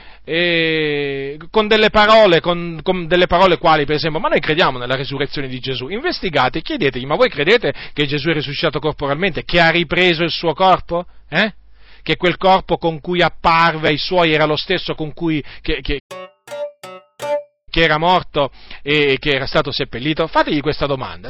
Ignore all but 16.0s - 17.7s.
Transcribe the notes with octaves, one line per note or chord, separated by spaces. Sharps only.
F#3
A#3 D4
F#3
A#3 D4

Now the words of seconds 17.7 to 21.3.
che era morto e che era stato seppellito? Fategli questa domanda.